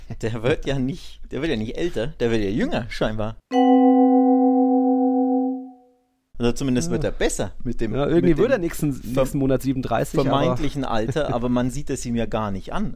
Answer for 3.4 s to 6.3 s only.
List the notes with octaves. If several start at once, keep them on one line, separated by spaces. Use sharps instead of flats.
C4 B4 F#5 G5